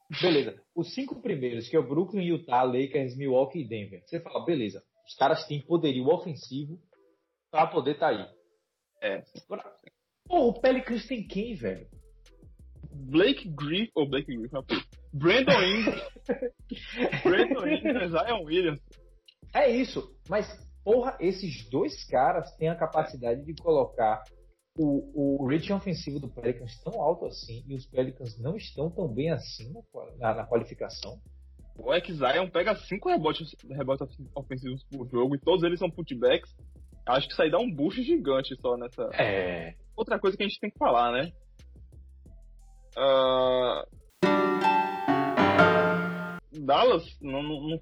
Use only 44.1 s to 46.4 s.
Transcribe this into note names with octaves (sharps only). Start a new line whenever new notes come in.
G3 D4 F#4
G4 A5
C#3 F#4
G#1 G2 G3
F3 A4 D#5 F6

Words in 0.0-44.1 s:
beleza, os cinco primeiros, que é o Brooklyn, Utah, Lakers, Milwaukee e Denver, você fala, beleza, os caras têm poderio ofensivo pra poder estar tá aí. É. Pô, o Pelicans tem quem, velho? Blake Griffin, ou Blake Griffin, Brandon Ingram, Brandon Ingram, Zion Williams. É isso, mas porra, esses dois caras têm a capacidade de colocar o, o rating ofensivo do Pelicans tão alto assim e os Pelicans não estão tão bem assim na, na qualificação. O X Zion pega 5 rebotes, rebotes ofensivos por jogo e todos eles são putbacks. Acho que isso aí dá um boost gigante só nessa. É. Outra coisa que a gente tem que falar, né? Uh,